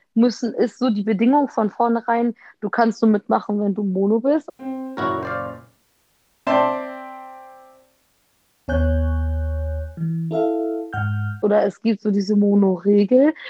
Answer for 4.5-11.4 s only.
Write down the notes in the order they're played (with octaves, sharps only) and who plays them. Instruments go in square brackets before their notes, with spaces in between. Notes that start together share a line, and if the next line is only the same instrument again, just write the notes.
[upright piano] C4
[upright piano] F#1 A#2 C#5 [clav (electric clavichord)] E4 F#4 A#4
[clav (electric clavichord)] C5 D5 F5
[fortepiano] C4 D5 E5 A5 C6
[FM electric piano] D#2 B3 C#5 G#5 F#6 G6
E3
E4 A4 E5 F5
G#2 F#5 F6 G6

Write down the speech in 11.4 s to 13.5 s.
oder es gibt so diese Mono-Regel,